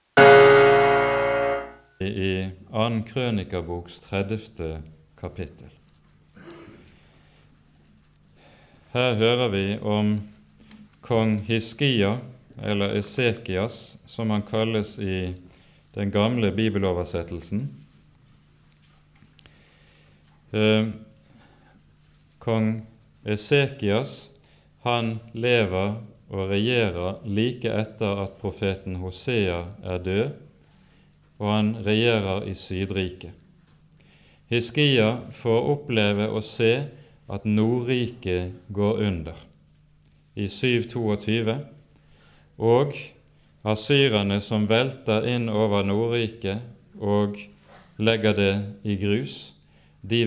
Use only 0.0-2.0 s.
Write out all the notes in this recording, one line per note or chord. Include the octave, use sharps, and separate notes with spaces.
A#1 C#3 G#4 C#5 F5 F#6